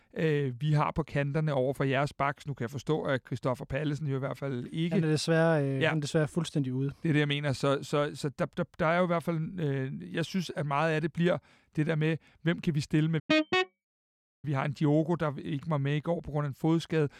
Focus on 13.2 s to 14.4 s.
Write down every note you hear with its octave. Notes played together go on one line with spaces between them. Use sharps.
D#4
F#4